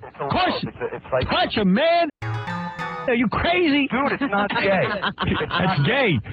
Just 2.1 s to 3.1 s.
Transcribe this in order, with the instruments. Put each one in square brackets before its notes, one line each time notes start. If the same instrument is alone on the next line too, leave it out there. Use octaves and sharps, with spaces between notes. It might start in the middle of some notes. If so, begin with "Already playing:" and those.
[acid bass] A2 [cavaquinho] G#4 C#5
[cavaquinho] G#4 F#5
[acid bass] F3 [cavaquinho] A5 B5
[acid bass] E3 [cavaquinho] F#4 A5 D#6